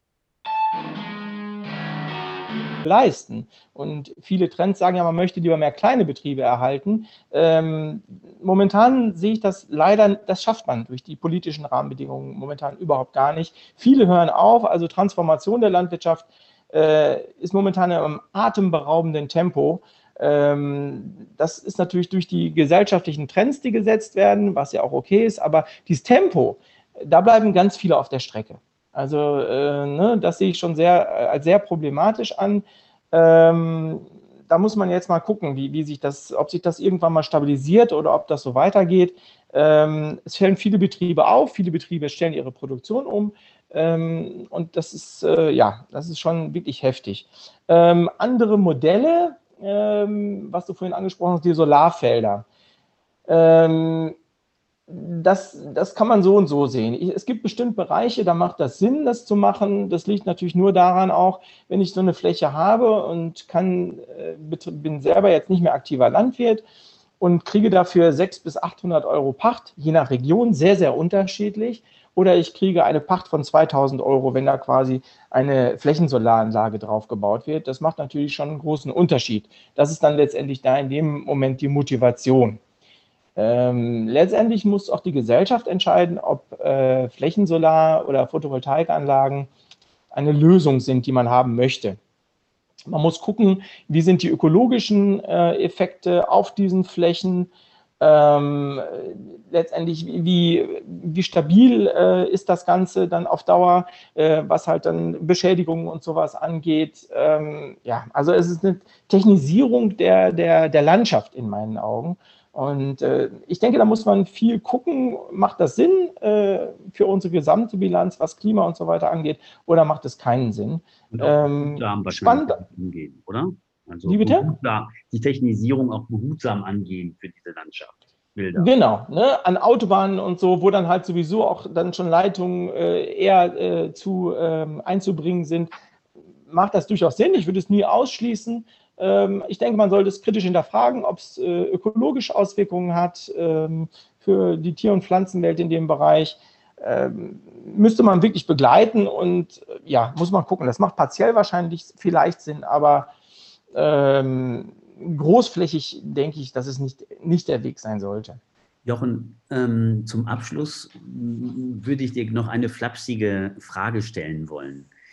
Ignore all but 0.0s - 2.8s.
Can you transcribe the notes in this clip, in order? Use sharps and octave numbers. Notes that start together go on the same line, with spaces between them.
A5
F2 D#3
G#3
D#3 C#4
F#4 A#4
D#2 A3